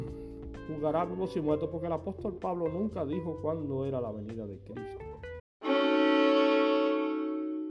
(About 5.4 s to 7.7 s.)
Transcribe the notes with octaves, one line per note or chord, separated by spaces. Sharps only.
A3 C#4 D#4 F#4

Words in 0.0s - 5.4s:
jugará vivos y muertos, porque el apóstol Pablo nunca dijo cuándo era la venida de Cristo.